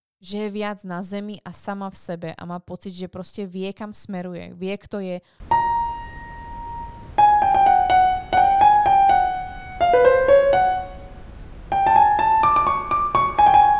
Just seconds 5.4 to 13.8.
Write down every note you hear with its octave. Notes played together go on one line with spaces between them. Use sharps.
A#5
G#5
G5
G5
F#5
F#5
F#5
G5
G#5
G5
F#5
F5
B4
C5
C#5
F#5
G5
A5
G#5
A5
D6
D6
C#6
D6
C#6
G#5
G5
G#5